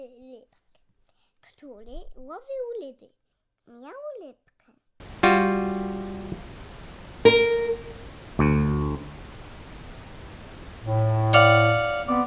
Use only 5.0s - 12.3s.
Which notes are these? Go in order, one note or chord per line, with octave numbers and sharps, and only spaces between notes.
G3 F4 F#4
A#4
D2
A2
D5 F5 F#5
B3 C4 D5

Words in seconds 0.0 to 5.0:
rybak, który łowił ryby. Miał rybkę,